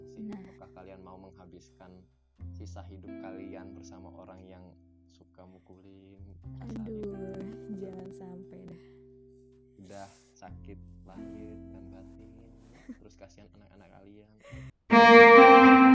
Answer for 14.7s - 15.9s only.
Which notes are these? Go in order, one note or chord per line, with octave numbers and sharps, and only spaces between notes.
A#3
C4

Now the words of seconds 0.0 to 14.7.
sih Nah. apakah kalian mau menghabiskan sisa hidup kalian bersama orang yang suka mukulin kasarin aduh jangan sampai dah udah sakit lahir dan batin terus kasihan anak-anak kalian.